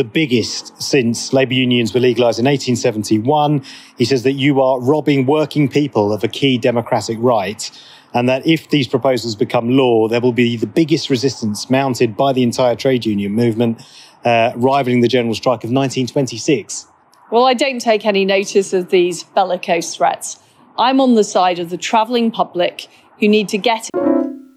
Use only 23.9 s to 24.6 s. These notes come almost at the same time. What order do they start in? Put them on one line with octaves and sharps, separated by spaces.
F4 C#5 D4 C4 E4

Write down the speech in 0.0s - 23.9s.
the biggest since labour unions were legalised in 1871. He says that you are robbing working people of a key democratic right. And that if these proposals become law, there will be the biggest resistance mounted by the entire trade union movement, uh, rivaling the general strike of 1926. Well, I don't take any notice of these bellicose threats. I'm on the side of the travelling public who need to get